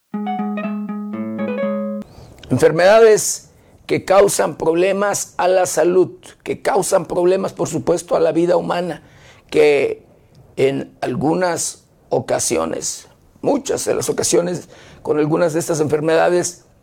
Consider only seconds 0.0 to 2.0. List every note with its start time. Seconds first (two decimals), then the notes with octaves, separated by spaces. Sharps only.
0.14 G#3
0.27 F#5
0.39 G#3
0.57 D#5
0.63 G#3 E5
0.89 G#3
1.13 A2
1.38 G#3 C#5
1.48 B4
1.58 G#3 C#5